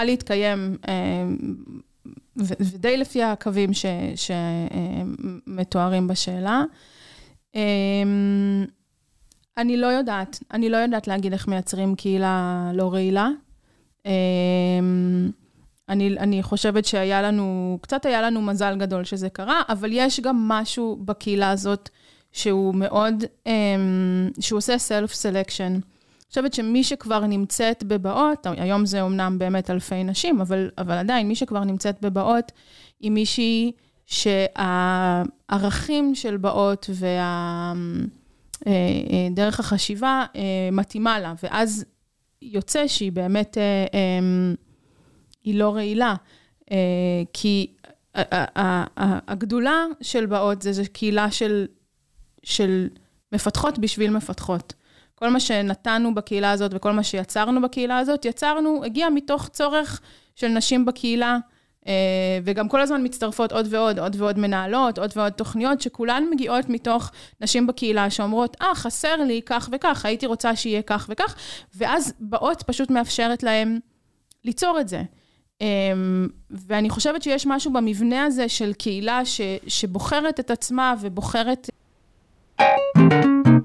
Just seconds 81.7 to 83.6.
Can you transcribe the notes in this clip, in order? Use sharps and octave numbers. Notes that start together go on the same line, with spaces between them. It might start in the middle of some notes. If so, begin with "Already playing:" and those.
C#5 D#5 G5 G#5
C#5
E3 A3 C4 G4
D3 A#4 F#5
C#4
C3 A#3 D#4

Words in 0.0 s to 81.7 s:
להתקיים, ודי לפי הקווים שמתוארים בשאלה. אני לא יודעת, אני לא יודעת להגיד איך מייצרים קהילה לא רעילה. אמ, אני, אני חושבת שהיה לנו, קצת היה לנו מזל גדול שזה קרה, אבל יש גם משהו בקהילה הזאת שהוא מאוד, אמ, שהוא עושה סלף סלקשן. אני חושבת שמי שכבר נמצאת בבאות, היום זה אומנם באמת אלפי נשים, אבל, אבל עדיין, מי שכבר נמצאת בבאות, היא מישהי שהערכים של באות וה... אה, אה, דרך החשיבה אה, מתאימה לה, ואז יוצא שהיא באמת, היא לא רעילה. כי הגדולה של באות זה, זה קהילה של, של מפתחות בשביל מפתחות. כל מה שנתנו בקהילה הזאת וכל מה שיצרנו בקהילה הזאת, יצרנו, הגיע מתוך צורך של נשים בקהילה, וגם כל הזמן מצטרפות עוד ועוד, עוד ועוד מנהלות, עוד ועוד תוכניות, שכולן מגיעות מתוך נשים בקהילה שאומרות, אה, חסר לי כך וכך, הייתי רוצה שיהיה כך וכך, ואז באות פשוט מאפשרת להם ליצור את זה. אמ, ואני חושבת שיש משהו במבנה הזה של קהילה ש, שבוחרת את עצמה ובוחרת